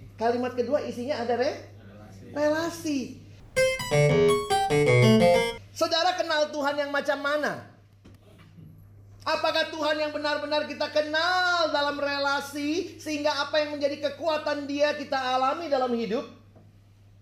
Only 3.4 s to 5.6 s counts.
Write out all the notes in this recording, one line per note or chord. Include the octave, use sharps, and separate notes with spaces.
C5
B5
D3
E2
C#6
G4
D3
B2
A3
F3
A#3